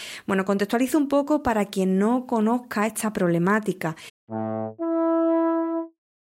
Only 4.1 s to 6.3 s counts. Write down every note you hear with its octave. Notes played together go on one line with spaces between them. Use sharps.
A2
E4